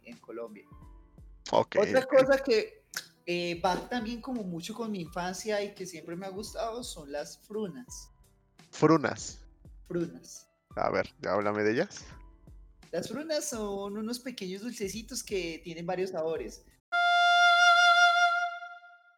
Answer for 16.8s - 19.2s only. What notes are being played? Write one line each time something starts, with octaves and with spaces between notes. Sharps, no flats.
F5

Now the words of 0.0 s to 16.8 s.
en Colombia. Ok. Otra ok. cosa que eh, va también como mucho con mi infancia y que siempre me ha gustado son las frunas. Frunas. Frunas. A ver, háblame de ellas. Las frunas son unos pequeños dulcecitos que tienen varios sabores.